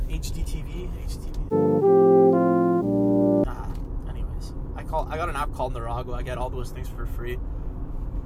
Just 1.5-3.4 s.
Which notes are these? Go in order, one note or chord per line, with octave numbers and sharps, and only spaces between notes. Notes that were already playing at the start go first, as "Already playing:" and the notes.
Already playing: G2 D3 F3 A#3 A4
A2 F3 C4 G4
F4
A#1 A#2 G3 D4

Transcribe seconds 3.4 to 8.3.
Ah, anyways, I call I got an app called Narago. I get all those things for free.